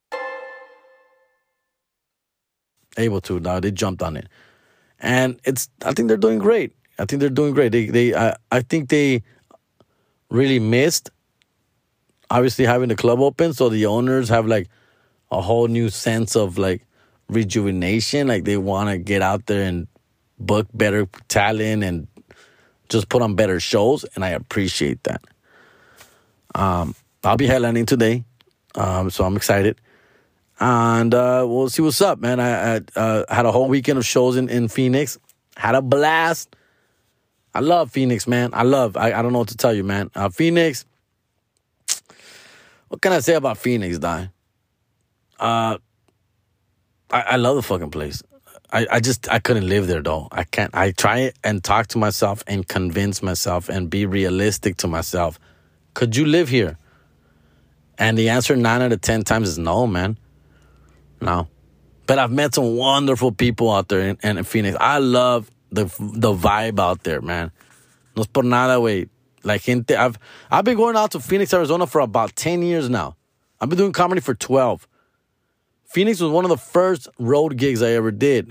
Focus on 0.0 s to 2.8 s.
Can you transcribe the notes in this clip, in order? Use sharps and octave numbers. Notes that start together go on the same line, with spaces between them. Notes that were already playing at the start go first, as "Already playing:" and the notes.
C5 A5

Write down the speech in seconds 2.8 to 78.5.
able to, now they jumped on it and it's I think they're doing great. I think they're doing great. They they I, I think they really missed obviously having the club open, so the owners have like a whole new sense of like rejuvenation. Like they want to get out there and book better talent and just put on better shows, and I appreciate that. Um, I'll be headlining today, um, so I'm excited and uh, we'll see what's up, man. I, I uh, had a whole weekend of shows in, in Phoenix. Had a blast. I love Phoenix, man. I love. I, I don't know what to tell you, man. Uh, Phoenix. What can I say about Phoenix, Die? Uh, I, I love the fucking place. I, I just I couldn't live there though. I can't. I try and talk to myself and convince myself and be realistic to myself. Could you live here? And the answer nine out of ten times is no, man. No. But I've met some wonderful people out there in, in Phoenix. I love the the vibe out there, man. No por nada, way. Like gente, I've I've been going out to Phoenix, Arizona for about 10 years now. I've been doing comedy for 12. Phoenix was one of the first road gigs I ever did.